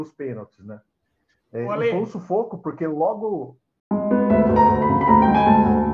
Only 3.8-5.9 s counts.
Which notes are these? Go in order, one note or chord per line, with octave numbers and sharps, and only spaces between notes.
G#3
B3
D2 E5
D2
A#5
D2
B5
C#3
B5
D2 A#5
G5
G#3
G#5
D2 A5
D2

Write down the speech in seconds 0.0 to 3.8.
os pênaltis, né? É, foi um sufoco, porque logo.